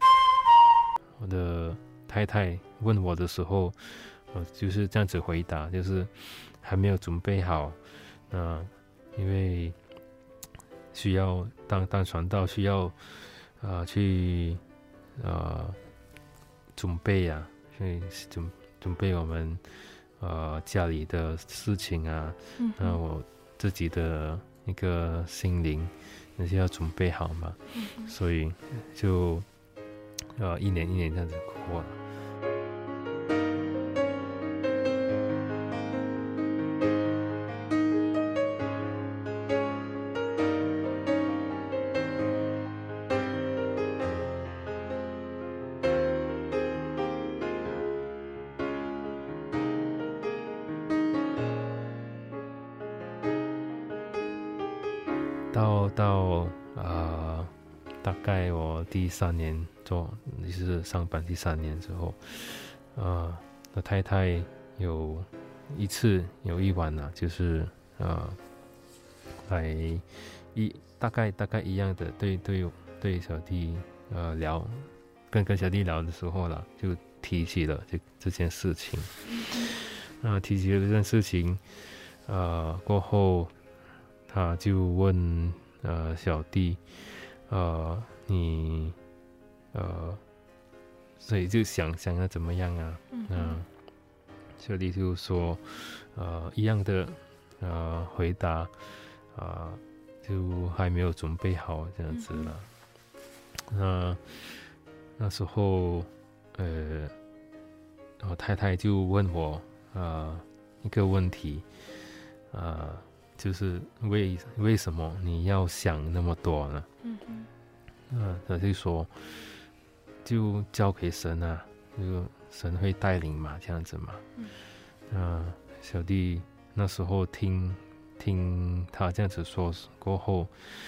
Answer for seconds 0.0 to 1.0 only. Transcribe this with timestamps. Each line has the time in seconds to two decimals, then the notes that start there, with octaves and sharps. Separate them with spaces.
0.02 C6
0.45 A#5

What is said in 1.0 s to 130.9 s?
我的太太问我的时候，我就是这样子回答，就是还没有准备好，那、呃、因为需要当当传道需要，啊、呃，去，呃，准备呀、啊，所以准。准备我们，呃，家里的事情啊，那、嗯哼呃、我自己的一个心灵，那些要准备好嘛，嗯、所以就呃，一年一年这样子过了。第三年做，就是上班第三年之后，呃，我太太有一次有一晚呢、就是呃，来一大概大概一样的对对对小弟呃聊，跟跟小弟聊的时候了，就提起了这这件事情，那提起了这件事情，呃过后。他就问呃小弟，呃你呃，所以就想想要怎么样啊？嗯、呃，小弟就说呃一样的呃回答啊、呃，就还没有准备好这样子了。那、那时候呃，我太太就问我啊、呃、一个问题啊。呃就是为为什么你要想那么多呢？嗯嗯，啊，他就说，就交给神啊，就神会带领嘛，这样子嘛。嗯，啊，小弟那时候听听他这样子说过后，